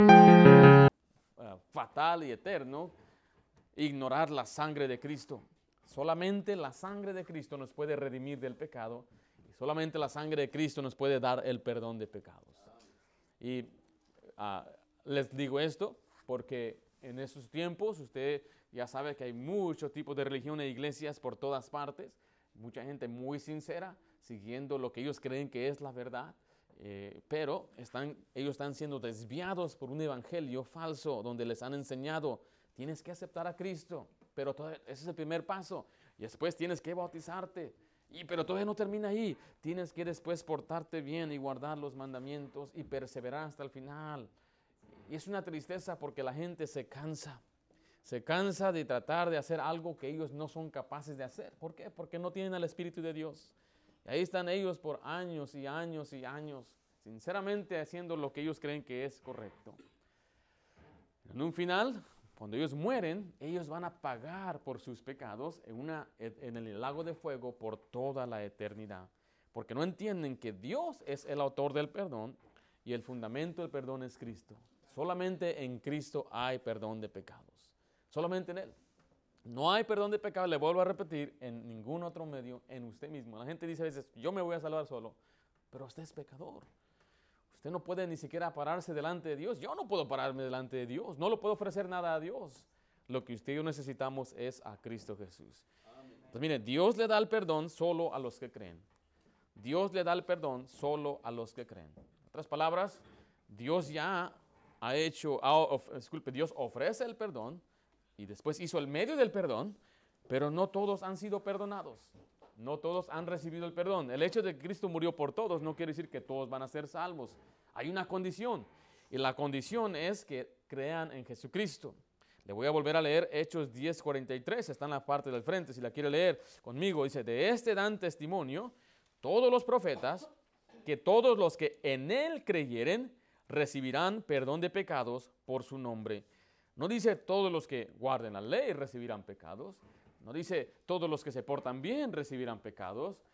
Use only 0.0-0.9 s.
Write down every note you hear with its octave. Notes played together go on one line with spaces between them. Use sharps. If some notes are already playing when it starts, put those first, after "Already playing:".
Already playing: G#3
F3 G5
F3
C#3
C#3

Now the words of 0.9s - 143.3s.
uh, fatal y eterno ignorar la sangre de Cristo. Solamente la sangre de Cristo nos puede redimir del pecado y solamente la sangre de Cristo nos puede dar el perdón de pecados. Y uh, les digo esto porque en esos tiempos usted ya sabe que hay muchos tipos de religión e iglesias por todas partes, mucha gente muy sincera, siguiendo lo que ellos creen que es la verdad. Eh, pero están, ellos están siendo desviados por un evangelio falso donde les han enseñado Tienes que aceptar a Cristo, pero ese es el primer paso. Y después tienes que bautizarte. Y, pero todavía no termina ahí. Tienes que después portarte bien y guardar los mandamientos y perseverar hasta el final. Y es una tristeza porque la gente se cansa. Se cansa de tratar de hacer algo que ellos no son capaces de hacer. ¿Por qué? Porque no tienen al Espíritu de Dios. Y ahí están ellos por años y años y años, sinceramente haciendo lo que ellos creen que es correcto. En un final, cuando ellos mueren, ellos van a pagar por sus pecados en, una, en el lago de fuego por toda la eternidad. Porque no entienden que Dios es el autor del perdón y el fundamento del perdón es Cristo. Solamente en Cristo hay perdón de pecados. Solamente en Él. No hay perdón de pecados, le vuelvo a repetir, en ningún otro medio, en usted mismo. La gente dice a veces, yo me voy a salvar solo, pero usted es pecador. Usted no puede ni siquiera pararse delante de Dios. Yo no puedo pararme delante de Dios. No le puedo ofrecer nada a Dios. Lo que usted y yo necesitamos es a Cristo Jesús. Entonces, mire, Dios le da el perdón solo a los que creen. Dios le da el perdón solo a los que creen. En otras palabras, Dios ya ha hecho, disculpe, Dios ofrece el perdón y después hizo el medio del perdón, pero no todos han sido perdonados. No todos han recibido el perdón. El hecho de que Cristo murió por todos no quiere decir que todos van a ser salvos. Hay una condición. Y la condición es que crean en Jesucristo. Le voy a volver a leer Hechos 10:43, está en la parte del frente, si la quiere leer conmigo. Dice, de este dan testimonio todos los profetas, que todos los que en él creyeren recibirán perdón de pecados por su nombre. No dice todos los que guarden la ley recibirán pecados, no dice todos los que se portan bien recibirán pecados.